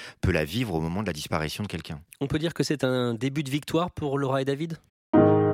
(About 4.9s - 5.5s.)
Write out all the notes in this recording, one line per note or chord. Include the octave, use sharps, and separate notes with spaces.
G#2 D#3 D#4